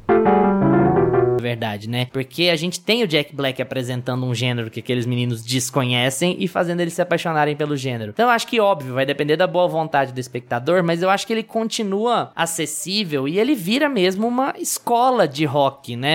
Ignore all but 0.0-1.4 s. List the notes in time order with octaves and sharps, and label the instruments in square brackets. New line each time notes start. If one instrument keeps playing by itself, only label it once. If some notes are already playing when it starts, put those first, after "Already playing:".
[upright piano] A3 F4 G4
G3 F#4 G#4
G3
C#3 E4
F4
E2
F#4
B2 F4 G4
B2 F4 G4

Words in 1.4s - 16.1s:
verdade, né? Porque a gente tem o Jack Black apresentando um gênero que aqueles meninos desconhecem e fazendo eles se apaixonarem pelo gênero. Então eu acho que, óbvio, vai depender da boa vontade do espectador, mas eu acho que ele continua acessível e ele vira mesmo uma escola de rock, né?